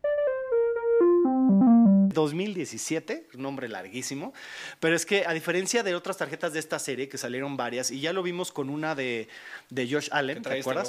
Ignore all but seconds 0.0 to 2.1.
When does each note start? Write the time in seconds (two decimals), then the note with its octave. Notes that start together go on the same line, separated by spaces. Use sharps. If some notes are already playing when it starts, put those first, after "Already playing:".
0.04 D5
0.18 D5
0.27 C5
0.52 A#4
0.76 A#4
1.01 F4
1.25 C4
1.49 G3
1.61 C4
1.67 A#3
1.86 G3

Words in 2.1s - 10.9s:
2017, un nombre larguísimo, pero es que a diferencia de otras tarjetas de esta serie, que salieron varias, y ya lo vimos con una de, de Josh Que Allen, ¿te trae este acuerdas?